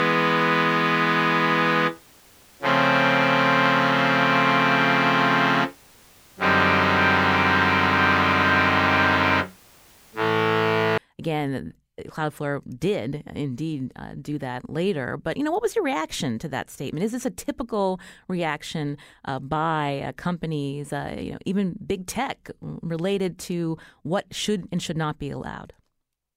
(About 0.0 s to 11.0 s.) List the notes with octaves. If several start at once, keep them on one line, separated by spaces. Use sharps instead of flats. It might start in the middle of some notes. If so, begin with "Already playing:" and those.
Already playing: E3 G#3 B3
C#3 F3 A3 C4
F#2 D3 G3 C4 D#4
A2 E3 A3